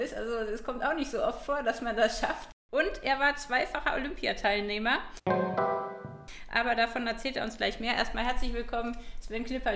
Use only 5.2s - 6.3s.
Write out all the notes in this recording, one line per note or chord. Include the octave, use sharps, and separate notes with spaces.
F#3 G#3 C5
G4 B4 E5